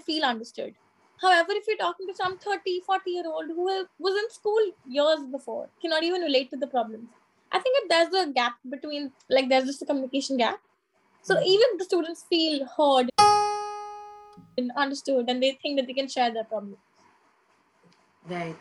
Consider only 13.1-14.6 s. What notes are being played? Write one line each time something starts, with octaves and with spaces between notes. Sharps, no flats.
G#4